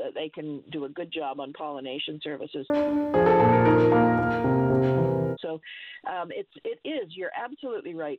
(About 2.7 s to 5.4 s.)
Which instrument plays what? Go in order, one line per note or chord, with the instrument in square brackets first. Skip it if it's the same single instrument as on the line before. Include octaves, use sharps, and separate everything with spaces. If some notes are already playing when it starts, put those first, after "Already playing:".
Already playing: [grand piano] D4
D4
[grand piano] F3 [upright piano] G#4
[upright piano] A4
[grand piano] A#2 [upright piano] A4
[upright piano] A#4
[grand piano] D#4 [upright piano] A#4
[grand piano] A#3
A#3
C3
C3
E3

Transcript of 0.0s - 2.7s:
they can do a good job on pollination services.